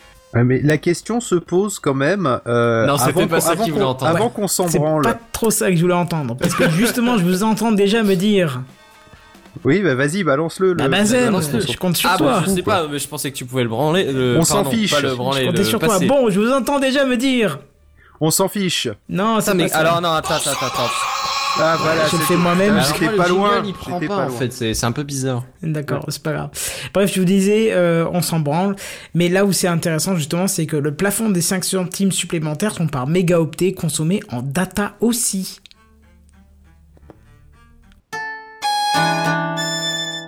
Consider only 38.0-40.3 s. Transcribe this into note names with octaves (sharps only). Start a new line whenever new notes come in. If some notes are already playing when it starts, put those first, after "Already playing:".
A4
G#5
E3 G#3 D4
E3 D4
A6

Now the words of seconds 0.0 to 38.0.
Ouais, mais la question se pose quand même. Euh, Non, c'était pas ça qu'il voulait entendre. Avant qu'on s'en c'est branle. pas trop ça que je voulais entendre parce que justement je vous entends déjà me dire Oui, bah vas-y, balance-le. bah balance-le. je compte sur Ah toi. bah je sais pas, mais je pensais que tu pouvais le branler. le- On s'en fiche. Pas le je comptais le sur toi. passer. Bon, je vous entends déjà me dire. On s'en fiche. Non, pas mais ça. alors non, attends, attends, attends. Ah voilà, je le fais moi-même. Ah, J'étais pas jingle, loin. Il prend pas, en fait, c'est c'est un peu bizarre. D'accord, c'est pas grave. Bref, je vous disais, euh, on s'en branle. Mais là où c'est intéressant, justement, c'est que le plafond des 5 centimes supplémentaires sont par mégaoctet consommés en data aussi.